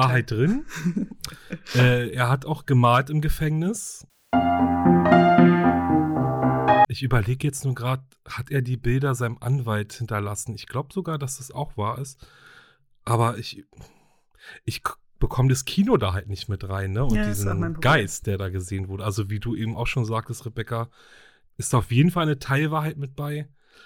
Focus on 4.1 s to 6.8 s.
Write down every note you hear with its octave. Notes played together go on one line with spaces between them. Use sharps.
F2 F5
F2
F3
D#5
F3 F5
F3
F2
D#3
C2
C2
D#5 G#5